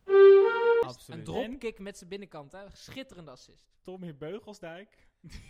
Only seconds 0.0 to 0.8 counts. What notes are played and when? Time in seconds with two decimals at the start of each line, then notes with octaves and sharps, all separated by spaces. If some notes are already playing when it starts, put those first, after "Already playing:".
0.11 G4
0.45 A#4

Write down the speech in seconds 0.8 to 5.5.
Absoluut. Een dropkick met zijn binnenkant. Hè. Schitterende assist. Tommy Beugelsdijk,